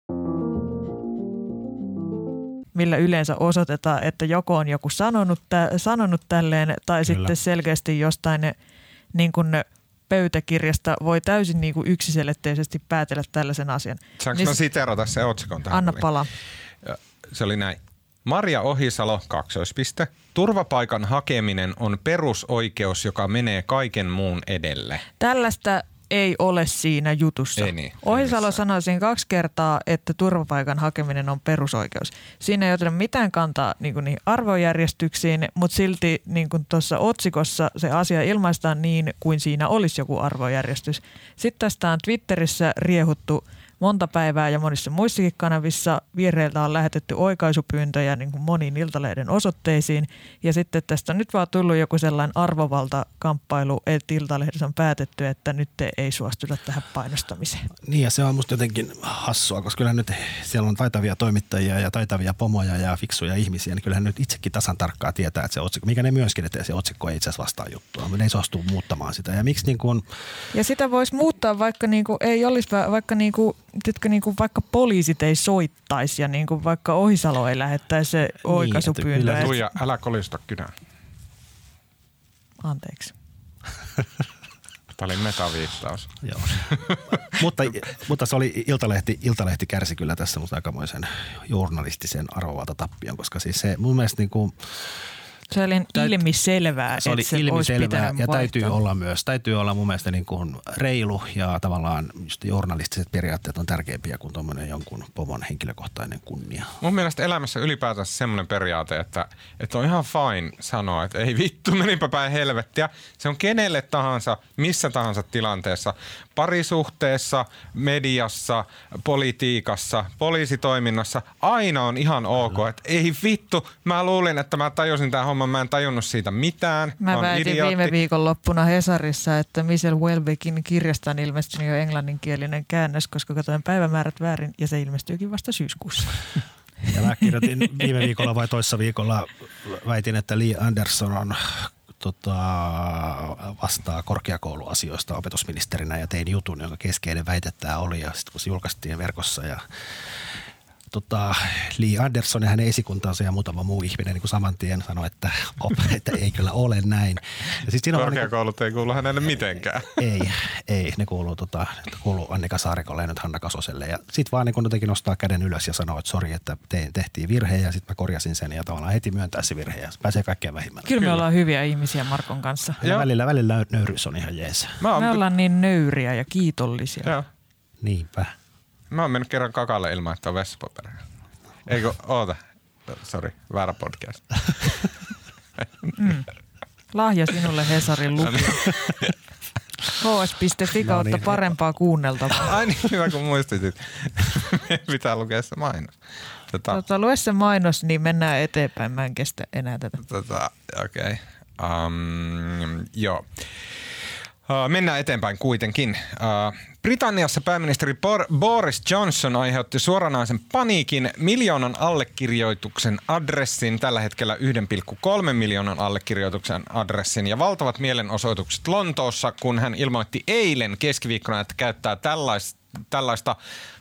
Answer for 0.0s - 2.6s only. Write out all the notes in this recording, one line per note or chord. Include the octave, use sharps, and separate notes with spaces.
F2
E3
A#3
F1
A#3
A#1
A#2
G3
A#3
A#1
C4
G2
E3
A3
C4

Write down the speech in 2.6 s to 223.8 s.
millä yleensä osoitetaan, että joko on joku sanonut, tä, sanonut tälleen tai Kyllä. sitten selkeästi jostain niin kuin pöytäkirjasta voi täysin niin kuin yksiselitteisesti päätellä tällaisen asian. Saanko niin, mä siterata se otsikon tähän? Anna pala. Se oli näin. Maria Ohisalo, kaksoispiste. Turvapaikan hakeminen on perusoikeus, joka menee kaiken muun edelle. Tällaista ei ole siinä jutussa. Ei niin, Ohisalo sanoi siinä kaksi kertaa, että turvapaikan hakeminen on perusoikeus. Siinä ei ole mitään kantaa niin kuin niihin arvojärjestyksiin, mutta silti niin kuin tuossa otsikossa se asia ilmaistaan niin, kuin siinä olisi joku arvojärjestys. Sitten tästä on Twitterissä riehuttu– monta päivää ja monissa muissakin kanavissa viereiltä on lähetetty oikaisupyyntöjä niin kuin moniin iltaleiden osoitteisiin. Ja sitten tästä on nyt vaan tullut joku sellainen arvovaltakamppailu, että iltalehdessä on päätetty, että nyt ei suostuta tähän painostamiseen. Niin ja se on musta jotenkin hassua, koska kyllä nyt siellä on taitavia toimittajia ja taitavia pomoja ja fiksuja ihmisiä, niin kyllähän nyt itsekin tasan tarkkaa tietää, että se otsikko, mikä ne myöskin, että se otsikko ei itse asiassa vastaa juttua, mutta ne ei suostu muuttamaan sitä. Ja miksi niin kuin... Ja sitä voisi muuttaa, vaikka niin kuin ei olisi, vaikka niin kuin tiedätkö, niin kuin vaikka poliisit ei soittaisi ja niin kuin vaikka Ohisalo ei lähettäisi se oikaisupyyntö. Niin, Tuija, älä kolista kynää. Anteeksi. Tämä oli metaviittaus. Joo. mutta, mutta se oli Iltalehti, Iltalehti kärsi kyllä tässä musta aikamoisen journalistisen arvovalta tappion, koska siis se mun mielestä niin kuin, Se oli ilmiselvää, se oli että se ilmiselvää olisi ja vaihtaa. täytyy olla myös, täytyy olla mun mielestä niin kuin reilu ja tavallaan just journalistiset periaatteet on tärkeämpiä kuin tuommoinen jonkun pomon henkilökohtainen kunnia. Mun mielestä elämässä ylipäätänsä semmoinen periaate, että, että on ihan fine sanoa, että ei vittu, menipä päin helvettiä. Se on kenelle tahansa, missä tahansa tilanteessa, parisuhteessa, mediassa, politiikassa, poliisitoiminnassa, aina on ihan ok, että ei vittu, mä luulin, että mä tajusin tämän homman, mä en tajunnut siitä mitään. Mä oon väitin idiootti. viime viikonloppuna Hesarissa, että Michelle Welbeckin kirjasta on ilmestynyt jo englanninkielinen käännös, koska katsoin päivämäärät väärin ja se ilmestyykin vasta syyskuussa. Ja mä kirjoitin viime viikolla vai toissa viikolla, väitin, että Lee Anderson on tota, vastaa korkeakouluasioista opetusministerinä ja tein jutun, jonka keskeinen väite tämä oli ja sitten kun se julkaistiin verkossa ja tota, Lee Anderson ja hänen esikuntansa ja muutama muu ihminen niin kuin saman tien sanoi, että, op, että ei kyllä ole näin. Ja siis siinä on vaan niin kuin- Korkeakoulut ei kuulu hänelle mitenkään. ei, ei. Ne kuuluu, tota, kuuluu Annika Saarikolle ja nyt Hanna Kasoselle. Ja sitten vaan niin jotenkin nostaa käden ylös ja sanoo, että sori, että tein, tehtiin virhe ja sitten mä korjasin sen ja tavallaan heti myöntää se virhe ja pääsee kaikkein vähimmällä. Kyllä me Kyllä. ollaan hyviä ihmisiä Markon kanssa. Ja Joo. välillä, välillä nöyryys on ihan jees. Mä oon, Me ollaan niin nöyriä ja kiitollisia. joo. Niinpä. Mä oon mennyt kerran kakalle ilman, että on vessapaperia. Eikö, oota. Sori, väärä podcast. Lahja sinulle Hesarin lukija. hs.fi No kautta niin. parempaa kuunneltavaa. Ai niin, hyvä kun muistutit. Meidän pitää lukea se mainos. Tota, Tota, lue se mainos, niin mennään eteenpäin. Mä en kestä enää tätä. tota, okei. Okay. Um, joo. Uh, mennään eteenpäin kuitenkin. Uh, Britanniassa pääministeri Bor- Boris Johnson aiheutti suoranaisen paniikin miljoonan allekirjoituksen adressin, tällä hetkellä 1,3 miljoonan allekirjoituksen adressin ja valtavat mielenosoitukset Lontoossa, kun hän ilmoitti eilen keskiviikkona, että käyttää tällaista tällaista